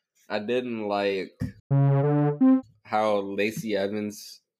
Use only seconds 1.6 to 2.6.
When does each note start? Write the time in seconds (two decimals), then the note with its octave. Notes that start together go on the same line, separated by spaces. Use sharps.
1.71 C#3
2.03 D3
2.41 C4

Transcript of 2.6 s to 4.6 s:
how Lacey Evans